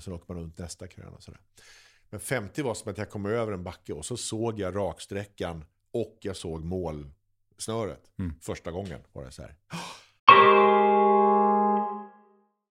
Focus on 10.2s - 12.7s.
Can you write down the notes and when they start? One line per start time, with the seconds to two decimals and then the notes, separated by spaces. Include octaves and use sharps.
10.29 G#3 G4 A#4 C5 C#6